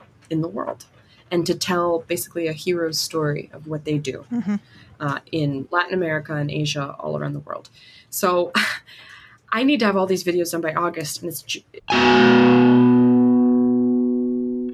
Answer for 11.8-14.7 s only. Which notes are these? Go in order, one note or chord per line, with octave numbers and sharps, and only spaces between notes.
B3 F#4 G#5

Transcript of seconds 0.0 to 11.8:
in the world and to tell basically a hero's story of what they do mm-hmm. uh, in Latin America and Asia, all around the world. So I need to have all these videos done by August, and it's Ju-